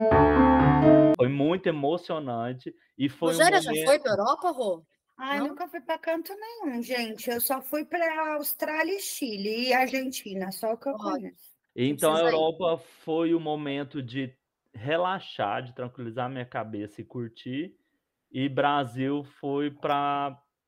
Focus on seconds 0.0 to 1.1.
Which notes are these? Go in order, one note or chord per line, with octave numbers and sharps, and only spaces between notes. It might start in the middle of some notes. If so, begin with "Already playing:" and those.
Already playing: A3
D2
C4
D3
A3 D#4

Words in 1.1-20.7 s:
foi muito emocionante e foi Rogéria um momento... já foi para Europa, Rô? Ai, não? nunca fui para canto nenhum, gente. Eu só fui para Austrália, Chile e Argentina, só o que eu conheço. Então a Europa foi o momento de relaxar, de tranquilizar minha cabeça e curtir. E Brasil foi para